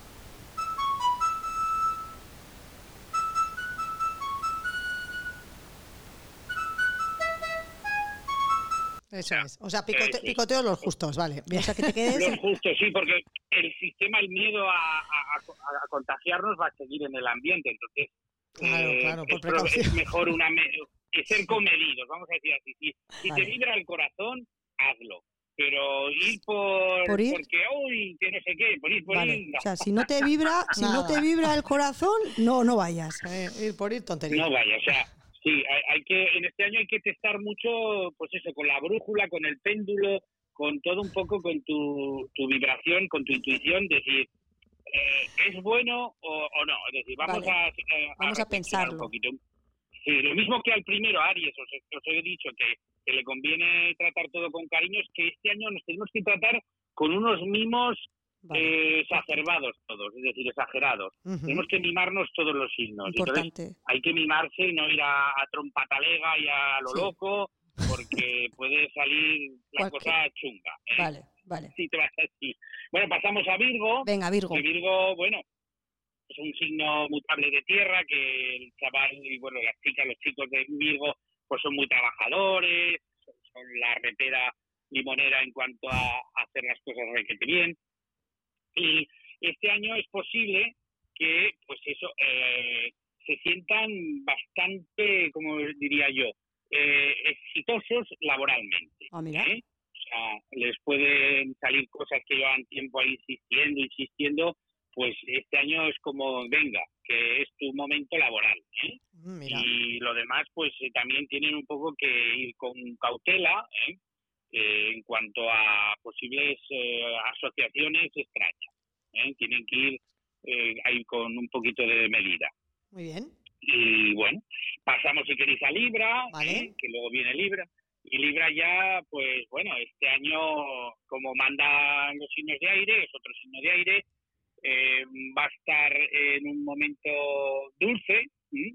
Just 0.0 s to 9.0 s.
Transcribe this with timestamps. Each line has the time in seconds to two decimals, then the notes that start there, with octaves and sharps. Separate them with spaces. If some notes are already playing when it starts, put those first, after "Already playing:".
0.58 E6
0.78 C#6
1.00 B5
1.21 E6
1.43 E6
3.14 E6
3.35 E6
3.57 F#6
3.78 E6
4.00 E6
4.21 C#6
4.43 E6
4.64 F#6
6.49 F#6
6.56 E6
6.78 F#6
6.99 E6
7.20 E5
7.42 E5
7.84 G#5
8.28 C#6
8.39 C#6
8.49 E6
8.71 E6